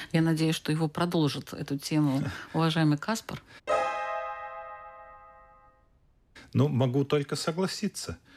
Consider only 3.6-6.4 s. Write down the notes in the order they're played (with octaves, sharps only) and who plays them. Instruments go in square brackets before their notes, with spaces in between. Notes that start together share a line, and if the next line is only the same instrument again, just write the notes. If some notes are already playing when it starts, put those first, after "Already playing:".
[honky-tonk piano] C5 D#5 E5 G#5